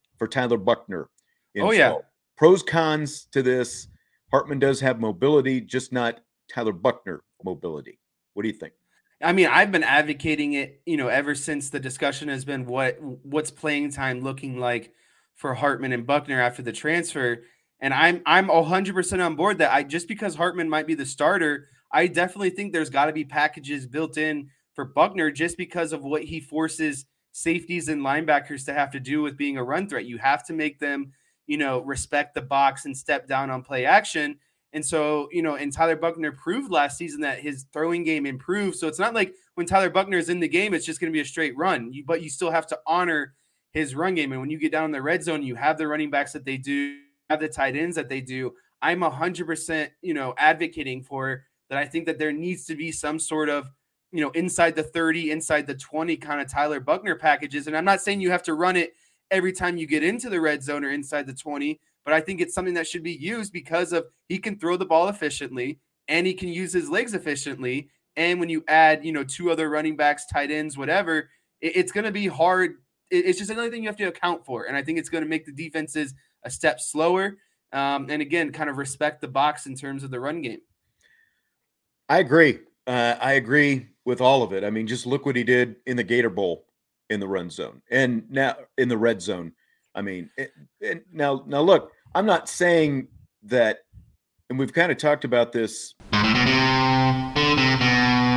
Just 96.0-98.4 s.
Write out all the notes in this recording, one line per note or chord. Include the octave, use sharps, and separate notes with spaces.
G#2
A2
B2
C3
D3
C3
B2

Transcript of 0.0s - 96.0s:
for Tyler Buchner? Oh yeah. Pros cons to this. Hartman does have mobility, just not Tyler Buchner mobility. What do you think? I mean, I've been advocating it, you know, ever since the discussion has been what what's playing time looking like for Hartman and Buchner after the transfer. And I'm I'm 100% on board that I just because Hartman might be the starter, I definitely think there's got to be packages built in for Buchner just because of what he forces safeties and linebackers to have to do with being a run threat. You have to make them, you know, respect the box and step down on play action. And so, you know, and Tyler Buchner proved last season that his throwing game improved. So it's not like when Tyler Buchner is in the game, it's just going to be a straight run. You, but you still have to honor his run game. And when you get down in the red zone, you have the running backs that they do, have the tight ends that they do. I'm 100%, you know, advocating for that. I think that there needs to be some sort of, you know, inside the 30, inside the 20 kind of Tyler Buchner packages. And I'm not saying you have to run it every time you get into the red zone or inside the 20, but I think it's something that should be used because of he can throw the ball efficiently and he can use his legs efficiently. And when you add, you know, two other running backs, tight ends, whatever, it, it's going to be hard. It, it's just another thing you have to account for. And I think it's going to make the defenses a step slower. Um, and again, kind of respect the box in terms of the run game. I agree. Uh, I agree with all of it. I mean, just look what he did in the Gator Bowl in the run zone and now in the red zone. I mean, it, it, now now look, I'm not saying that, and we've kind of talked about this.